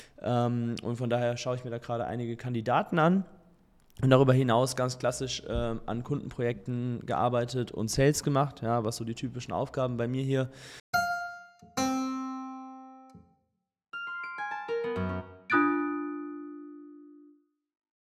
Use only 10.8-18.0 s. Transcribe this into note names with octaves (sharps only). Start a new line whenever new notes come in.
F5
C4
F6
C6
D7
G#5
A5
A#4
B3
F#2
C#4
D4 F4 D#6 F#6 A6 D7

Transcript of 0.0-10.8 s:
Ähm, und von daher schaue ich mir da gerade einige Kandidaten an. Und darüber hinaus ganz klassisch äh, an Kundenprojekten gearbeitet und Sales gemacht, ja, was so die typischen Aufgaben bei mir hier